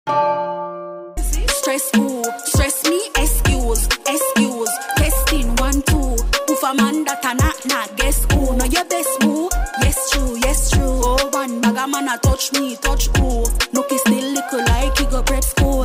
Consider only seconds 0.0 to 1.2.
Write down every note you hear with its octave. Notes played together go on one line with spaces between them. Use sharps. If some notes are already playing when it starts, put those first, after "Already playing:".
F3 D5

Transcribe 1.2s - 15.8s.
Stress who? Stress me? Excuse, excuse. Testing one two. Who for man that a not not guess who? No your best I got man a touch me, touch who? Look, he still little like he got prep school.